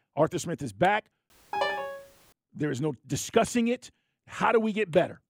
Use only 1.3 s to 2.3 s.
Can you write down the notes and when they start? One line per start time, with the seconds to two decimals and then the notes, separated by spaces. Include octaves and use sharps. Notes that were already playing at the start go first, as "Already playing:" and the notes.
1.53 G#5
1.61 D5
1.69 G#5
1.77 C#5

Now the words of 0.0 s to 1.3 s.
Arthur Smith is back.